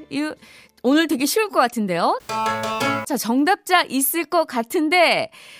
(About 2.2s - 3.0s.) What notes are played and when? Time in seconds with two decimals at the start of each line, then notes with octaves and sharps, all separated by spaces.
2.29 A3
2.46 A2
2.63 A3
2.80 A2 C#4